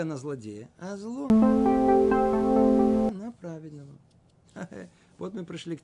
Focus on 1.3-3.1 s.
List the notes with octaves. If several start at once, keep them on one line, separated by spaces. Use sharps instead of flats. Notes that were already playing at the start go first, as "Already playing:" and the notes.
Already playing: A3
C4
G4
G4
C4
A3
A3
G4